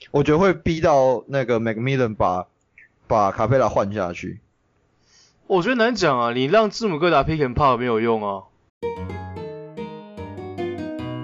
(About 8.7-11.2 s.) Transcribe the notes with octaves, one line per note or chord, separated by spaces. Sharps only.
A#4
F#2
G#4
D#3 A4
G#3 A#4
G2 A#4
F#4
B3 F4
D#4
B2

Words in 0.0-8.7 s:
我觉得会逼到那个 McMillan 把 把卡佩拉换下去。我觉得难讲啊，你让字母哥打 pick and pop 没有用啊。